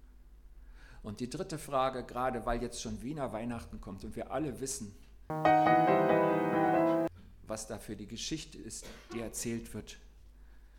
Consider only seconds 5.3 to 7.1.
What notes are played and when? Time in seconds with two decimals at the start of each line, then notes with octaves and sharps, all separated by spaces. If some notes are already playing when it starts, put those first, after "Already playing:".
Already playing: D#3
5.45 D#4 D#5 F#5
5.66 E3 D#5 F#5
5.87 G3 C5 E5
6.09 E3 B4 D#5
6.30 D#4
6.53 E3 G5
6.64 F#5
6.73 E4 C5 E5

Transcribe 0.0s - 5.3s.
Und die dritte Frage, gerade weil jetzt schon Wiener Weihnachten kommt und wir alle wissen,